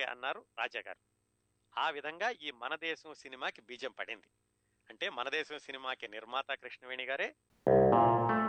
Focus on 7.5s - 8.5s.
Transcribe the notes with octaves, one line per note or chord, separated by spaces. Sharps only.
C2
A#2
A3